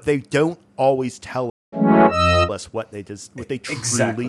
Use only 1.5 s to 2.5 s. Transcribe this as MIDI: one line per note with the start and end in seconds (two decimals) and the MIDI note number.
1.75 2.06 52
1.75 2.06 54
1.75 2.06 56
1.75 2.06 57
1.75 2.06 61
2.10 2.43 41
2.10 2.43 75
2.10 2.43 88